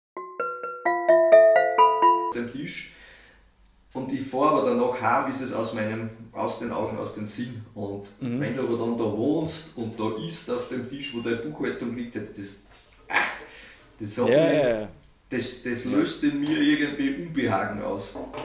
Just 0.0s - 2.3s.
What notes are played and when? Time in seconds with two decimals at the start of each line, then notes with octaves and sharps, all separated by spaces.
0.17 F#4
0.40 B4
0.63 B4
0.85 F4 F5
1.09 F4 E5
1.32 A4 E5
1.56 C5 F5
1.78 A4 B5
2.02 F4 B5